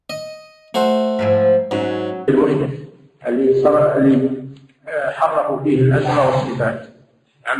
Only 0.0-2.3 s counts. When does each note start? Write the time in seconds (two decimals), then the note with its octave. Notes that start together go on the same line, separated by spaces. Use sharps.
0.10 D#5
0.74 A3 F#4 C5
1.19 G#2 F3 E4
1.71 G#2 F#3 C#4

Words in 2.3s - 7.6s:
المحدث اللي صار اللي آه، حرفوا فيه الأسماء والصفات. عن